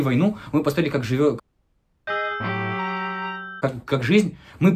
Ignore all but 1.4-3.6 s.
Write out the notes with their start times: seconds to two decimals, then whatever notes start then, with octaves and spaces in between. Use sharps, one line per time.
2.07 G#4 D#5 E6 G6
2.40 A2 F#3 G4
2.79 A#5